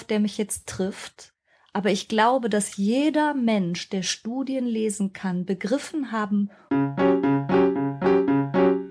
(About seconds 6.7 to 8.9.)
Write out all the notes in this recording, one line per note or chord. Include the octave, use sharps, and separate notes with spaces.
C#3
F#3 C#4 G4
C#3
F#3 C#4 G4
C#3
F#3 C#4 G4
C#3
F#3 C#4 G4